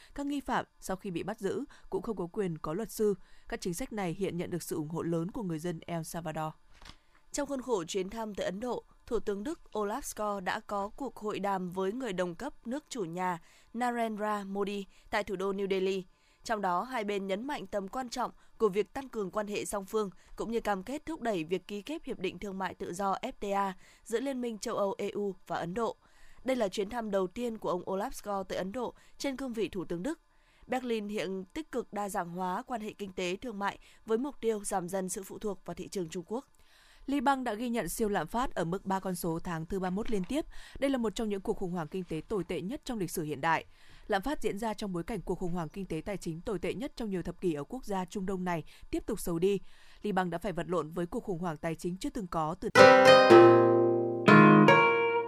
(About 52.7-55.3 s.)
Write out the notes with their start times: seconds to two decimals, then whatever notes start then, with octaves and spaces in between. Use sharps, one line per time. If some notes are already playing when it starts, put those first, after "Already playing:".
52.75 G3 C4 B4
53.05 C5 D#5
53.30 A#2 C4 G4
54.28 D#3 G#3 E4 F4
54.68 A#4 C#5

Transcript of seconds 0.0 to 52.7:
Các nghi phạm sau khi bị bắt giữ cũng không có quyền có luật sư. Các chính sách này hiện nhận được sự ủng hộ lớn của người dân El Salvador. Trong khuôn khổ chuyến thăm tới Ấn Độ, Thủ tướng Đức Olaf Scholz đã có cuộc hội đàm với người đồng cấp nước chủ nhà Narendra Modi tại thủ đô New Delhi. Trong đó, hai bên nhấn mạnh tầm quan trọng của việc tăng cường quan hệ song phương cũng như cam kết thúc đẩy việc ký kết hiệp định thương mại tự do FTA giữa Liên minh châu Âu EU và Ấn Độ. Đây là chuyến thăm đầu tiên của ông Olaf Scholz tới Ấn Độ trên cương vị Thủ tướng Đức. Berlin hiện tích cực đa dạng hóa quan hệ kinh tế thương mại với mục tiêu giảm dần sự phụ thuộc vào thị trường Trung Quốc. Liban đã ghi nhận siêu lạm phát ở mức 3 con số tháng thứ 31 liên tiếp. Đây là một trong những cuộc khủng hoảng kinh tế tồi tệ nhất trong lịch sử hiện đại. Lạm phát diễn ra trong bối cảnh cuộc khủng hoảng kinh tế tài chính tồi tệ nhất trong nhiều thập kỷ ở quốc gia Trung Đông này tiếp tục xấu đi. Liban đã phải vật lộn với cuộc khủng hoảng tài chính chưa từng có từ